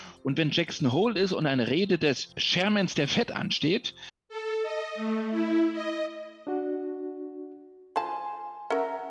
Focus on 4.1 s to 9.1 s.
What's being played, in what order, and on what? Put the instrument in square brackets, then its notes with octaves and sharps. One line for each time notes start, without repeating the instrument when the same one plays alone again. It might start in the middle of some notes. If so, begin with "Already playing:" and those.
[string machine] A4
D#5
A3
E4
D#5
[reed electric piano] D4 F#4
[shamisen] F3 A5 [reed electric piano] G#5 C6
[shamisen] C#4 A#4 [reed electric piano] E5 F#5 A#5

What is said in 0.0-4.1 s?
Und wenn Jackson Hole ist und eine Rede des Shermans der Fett ansteht,